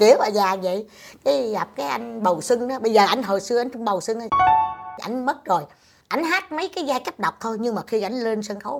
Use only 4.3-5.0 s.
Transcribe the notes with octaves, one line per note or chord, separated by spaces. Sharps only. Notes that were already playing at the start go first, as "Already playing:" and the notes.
C#6
F#5
A5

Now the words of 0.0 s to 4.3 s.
kiểu bà già vậy. Cái gặp cái anh bầu xuân đó bây giờ anh hồi xưa anh bầu xuân